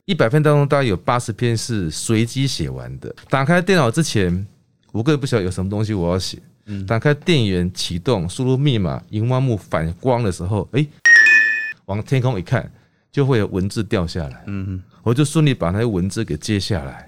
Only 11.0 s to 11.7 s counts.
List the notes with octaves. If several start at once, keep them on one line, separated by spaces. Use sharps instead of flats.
A#6
A6
D#7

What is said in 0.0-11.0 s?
一百篇当中，大概有八十篇是随机写完的。打开电脑之前，我根本不晓得有什么东西我要写。嗯，打开电源启动，输入密码，荧光幕反光的时候，哎。